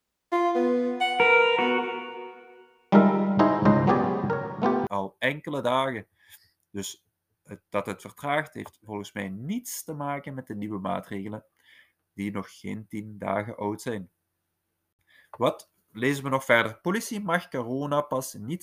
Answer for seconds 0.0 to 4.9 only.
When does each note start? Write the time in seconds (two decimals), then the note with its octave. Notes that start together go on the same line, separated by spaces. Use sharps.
0.32 F4
0.55 B3
1.01 F#5
1.20 A#4 B4
1.59 B3 F#4
2.92 G3 G#3 D#4 F4 A#4 E5
3.39 D#4 E4 F#4 G#4 C5 D#5
3.65 C#2 G#2 C#3 C5 D#5
3.87 F#3 B3 C#4 G4 G#4 D5
4.30 A#4 C#5
4.62 A3 B3 F4 G4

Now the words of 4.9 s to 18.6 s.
al enkele dagen. Dus dat het vertraagt heeft volgens mij niets te maken met de nieuwe maatregelen, die nog geen tien dagen oud zijn. Wat lezen we nog verder? Politie mag coronapas niet